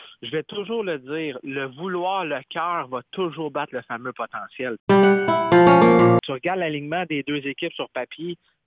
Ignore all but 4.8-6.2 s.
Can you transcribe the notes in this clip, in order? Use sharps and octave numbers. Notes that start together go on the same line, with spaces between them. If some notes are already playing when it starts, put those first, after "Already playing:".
G3
F#5
E4
F3
C#4
A#3
A#2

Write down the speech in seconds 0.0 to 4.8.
Je vais toujours le dire, le vouloir, le cœur va toujours battre le fameux potentiel.